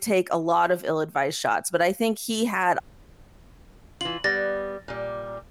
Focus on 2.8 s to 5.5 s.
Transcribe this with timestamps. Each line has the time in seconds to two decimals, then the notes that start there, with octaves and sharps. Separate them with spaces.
4.01 E3 F4 F#7
4.24 G3 B3 A6 A#6
4.88 A#2 G3